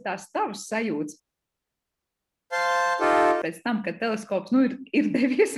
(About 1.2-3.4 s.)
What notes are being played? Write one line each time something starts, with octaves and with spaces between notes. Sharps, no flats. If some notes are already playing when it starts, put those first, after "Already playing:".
C5 F5 A5 C6
D#4 F4 G4 A4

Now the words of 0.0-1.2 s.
tās tavas sajūtas